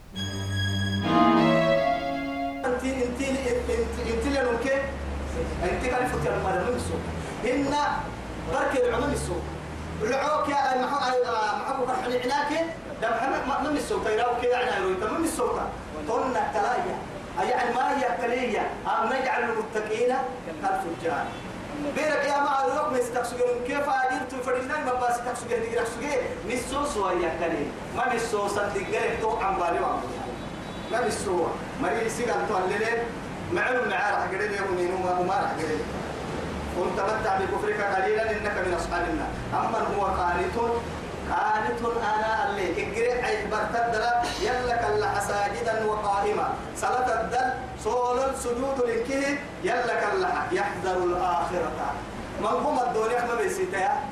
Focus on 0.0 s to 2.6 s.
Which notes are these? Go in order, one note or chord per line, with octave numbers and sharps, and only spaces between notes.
G2 G#6
E3 A#3 B3 D#4 F4 G#4
C#5 E5
C#4 F5